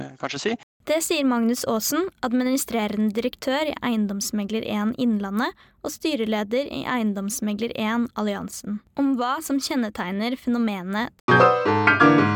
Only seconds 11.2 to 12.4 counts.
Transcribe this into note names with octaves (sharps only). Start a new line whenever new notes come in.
B2 F#3 G#4 G6
B4 C5 D5 F#5 D#6 E6
G#2 A4
D6 F6 G6 B6 C#7 D#7
D3 E3 A#3 D6 F6 G#6
G#2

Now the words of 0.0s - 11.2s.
kanskje si. Det sier Magnus Aasen, administrerende direktør i Eiendomsmegler 1 Innlandet og styreleder i Eiendomsmegler 1 Alliansen, om hva som kjennetegner fenomenet